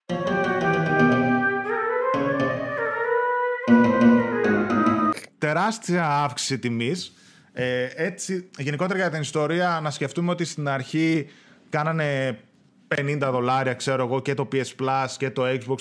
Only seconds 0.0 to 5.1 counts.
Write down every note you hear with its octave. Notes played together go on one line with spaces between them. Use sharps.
F3 C#5
F#3 G4
F#3 F#4
E3 G4
E3
D#3 G4
B2
C3
G#4
A#4
A4
B4
C5
C#3 C#5
D5
C3
D#5
D5
A#4
A4
A#4
B4
C5
A#2 B4
A2 C5
A#2 B4
A#4
G#4
G#2 F#4
F4
A2 D#4
A2 E4
D#4